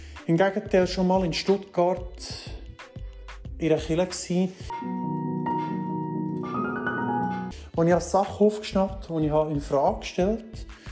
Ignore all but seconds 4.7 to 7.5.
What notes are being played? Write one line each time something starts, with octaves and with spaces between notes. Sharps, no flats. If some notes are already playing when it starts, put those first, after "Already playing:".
Already playing: A#5
F#3 B3
D#3
F#3 B3
D#3 A#5
F#3 A#3 D#4
D#3
F#3 A#3 D#4
B2
D6
G#3 B3 D#6
F6
B2 F#6
F#6
G#3 B3 A#5
G#5
F#2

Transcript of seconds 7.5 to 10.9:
wo ich Sachen aufgeschnappt habe, die ich in Frage gestellt